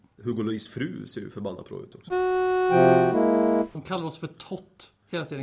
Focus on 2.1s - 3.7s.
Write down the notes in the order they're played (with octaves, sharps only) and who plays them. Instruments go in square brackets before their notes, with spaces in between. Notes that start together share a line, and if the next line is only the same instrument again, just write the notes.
[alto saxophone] F#4
[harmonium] C3 F3 G5
G#3 A#3 E4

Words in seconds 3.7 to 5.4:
Hon kallar oss för Tott hela tiden.